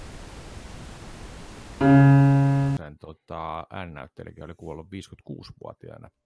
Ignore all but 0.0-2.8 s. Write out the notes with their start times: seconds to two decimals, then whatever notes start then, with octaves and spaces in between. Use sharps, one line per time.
1.81 C#3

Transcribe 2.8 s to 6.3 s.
tota, ääninäyttelijäkin oli kuollut 56-vuotiaana,